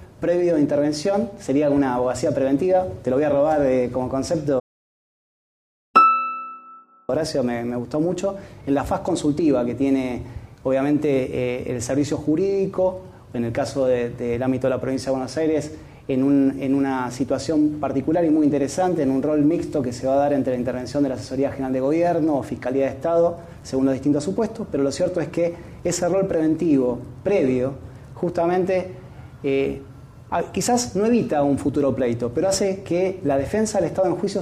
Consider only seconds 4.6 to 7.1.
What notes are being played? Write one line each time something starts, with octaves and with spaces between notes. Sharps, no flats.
E6